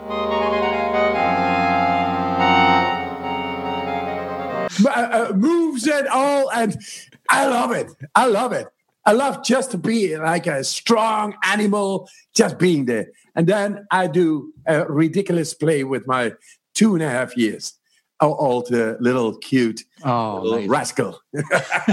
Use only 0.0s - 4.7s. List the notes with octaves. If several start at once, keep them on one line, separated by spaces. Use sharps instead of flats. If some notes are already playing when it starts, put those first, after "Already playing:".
Already playing: D#2 D#3 G#3
C6 D#6
A#5 C#6
G#5 C6
G#5 C6
F#5 A#5
F5 G#5
D#5 F#5
F#2 F3 C4 F5 G#5
F#5 A#5
F2 C#3 F#3 C4
F#5 A#5
F#5 A#5
F5 G#5
D#5 F#5
C5 D#5
C5 D#5
C#5 F5
C3 D#3 F#3 A#3 C5 D#5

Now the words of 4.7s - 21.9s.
uh, moves and all, and I love it. I love it. I love just to be like a strong animal, just being there. And then I do a ridiculous play with my two and a half years old uh, little cute oh, little rascal.